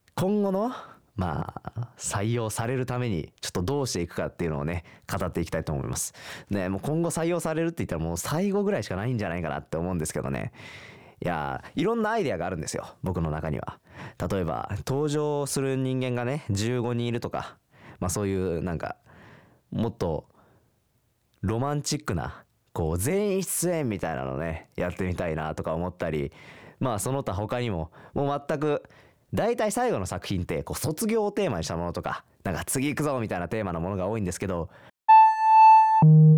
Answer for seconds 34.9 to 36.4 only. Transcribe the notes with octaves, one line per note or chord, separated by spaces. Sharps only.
A5
D#3